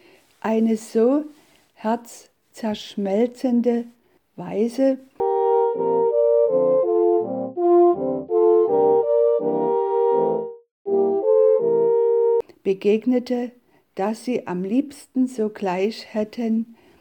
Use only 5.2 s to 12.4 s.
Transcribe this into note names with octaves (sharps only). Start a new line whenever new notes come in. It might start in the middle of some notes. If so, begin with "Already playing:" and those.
Already playing: G4 A#4
A#2 F3 C4 G4 A#4
A#4 D5
F2 D3 F3 C4 A4 C5
F4 A4
A#2 G3 C4
F4
E2 D3 G3 C4
F4 A4
D2 C3 G3 D4 G4 A#4
A#4 D5
F2 E3 G3 A#3 D4 G4 A#4
F2 E3 A3 C4
A#2 G3 A#3 E4 G4
A4 C5
C3 E3 A3 G4 A#4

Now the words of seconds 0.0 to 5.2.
eine so herzzerschmelzende Weise